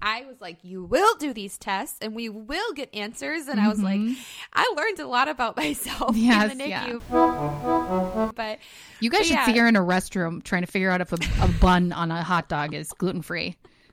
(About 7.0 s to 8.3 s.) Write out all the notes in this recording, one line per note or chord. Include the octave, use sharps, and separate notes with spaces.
B3 E4
D3
B3 E4
F#3
A3